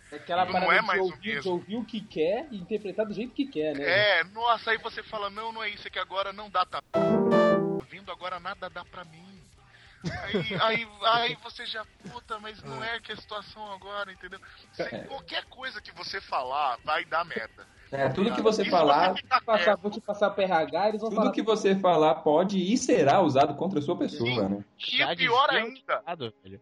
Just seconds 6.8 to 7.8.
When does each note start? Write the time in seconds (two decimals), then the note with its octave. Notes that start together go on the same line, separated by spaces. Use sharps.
6.94 E3 G3 E5
7.08 A3
7.13 G3 A#3
7.26 A#3
7.32 F3 A3 D5
7.50 E3 G3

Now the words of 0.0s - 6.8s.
Aquela Tu parada não é de mais o ouvir, de mesmo. ouvir o que quer e interpretar do jeito que quer, né? É, nossa, aí você fala, não, não é isso, é que agora não dá, tá